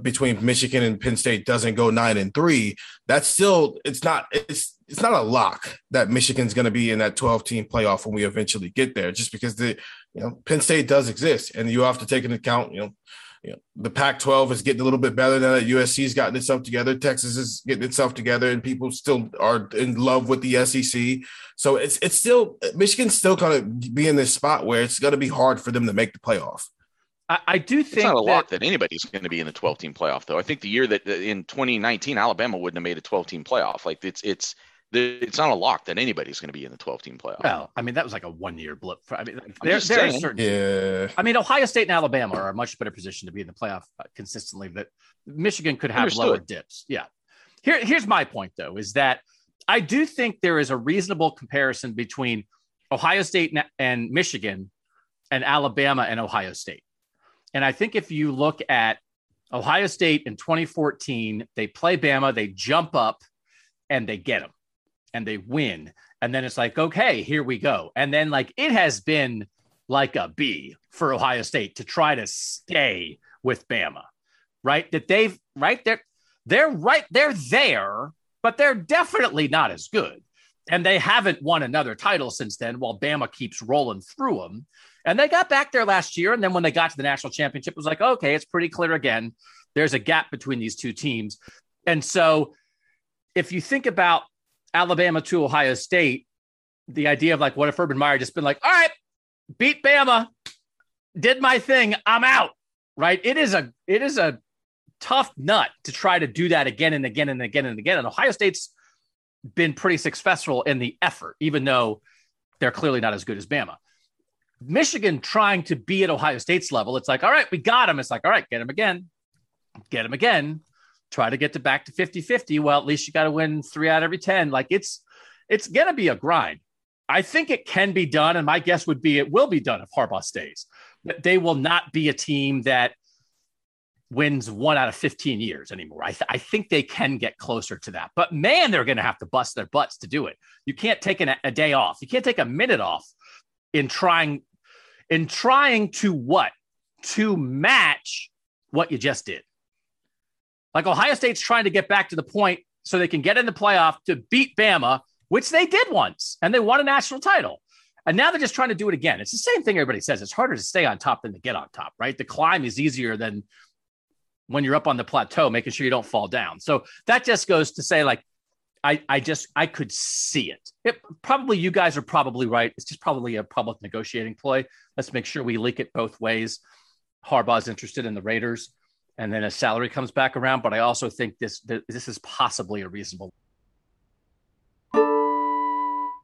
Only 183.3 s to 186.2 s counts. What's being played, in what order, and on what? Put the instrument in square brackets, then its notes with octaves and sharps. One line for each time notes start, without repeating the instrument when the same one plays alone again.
[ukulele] D4 A4 [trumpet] B5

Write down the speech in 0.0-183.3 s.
between Michigan and Penn State doesn't go nine and three, that's still it's not it's it's not a lock that Michigan's going to be in that 12 team playoff when we eventually get there, just because the you know Penn State does exist, and you have to take into account you know you know, the Pac-12 is getting a little bit better now that USC's gotten itself together. Texas is getting itself together, and people still are in love with the SEC. So it's it's still Michigan's still kind of be in this spot where it's going to be hard for them to make the playoff. I, I do think it's not a that, lot that anybody's going to be in the 12 team playoff, though. I think the year that in 2019 Alabama wouldn't have made a 12 team playoff. Like it's it's it's not a lock that anybody's going to be in the 12 team playoff. Well, I mean, that was like a one year blip. For, I mean, there, there are certain. Yeah. I mean, Ohio State and Alabama are a much better position to be in the playoff uh, consistently, but Michigan could have Understood. lower dips. Yeah. Here, here's my point, though, is that I do think there is a reasonable comparison between Ohio State and Michigan and Alabama and Ohio State. And I think if you look at Ohio State in 2014, they play Bama, they jump up, and they get them and they win. And then it's like, okay, here we go. And then like it has been like a B for Ohio State to try to stay with Bama. right? That they've right there, they're right, they're there, but they're definitely not as good. And they haven't won another title since then, while Bama keeps rolling through them. And they got back there last year. And then when they got to the national championship, it was like, okay, it's pretty clear again. There's a gap between these two teams. And so if you think about Alabama to Ohio State, the idea of like, what if Urban Meyer just been like, all right, beat Bama, did my thing, I'm out. Right. It is a it is a tough nut to try to do that again and again and again and again. And Ohio State's been pretty successful in the effort, even though they're clearly not as good as Bama. Michigan trying to be at Ohio State's level, it's like, all right, we got him. It's like, all right, get him again, get him again, try to get to back to 50 50. Well, at least you got to win three out of every 10. Like it's, it's going to be a grind. I think it can be done. And my guess would be it will be done if Harbaugh stays. They will not be a team that wins one out of 15 years anymore. I, th- I think they can get closer to that. But man, they're going to have to bust their butts to do it. You can't take an, a day off. You can't take a minute off in trying in trying to what? To match what you just did. Like Ohio State's trying to get back to the point so they can get in the playoff to beat Bama, which they did once, and they won a national title. And now they're just trying to do it again. It's the same thing everybody says. It's harder to stay on top than to get on top, right? The climb is easier than when you're up on the plateau, making sure you don't fall down. So that just goes to say, like, I, I just I could see it. it. Probably you guys are probably right. It's just probably a public negotiating ploy. Let's make sure we leak it both ways. Harbaugh's interested in the Raiders, and then his salary comes back around. But I also think this this is possibly a reasonable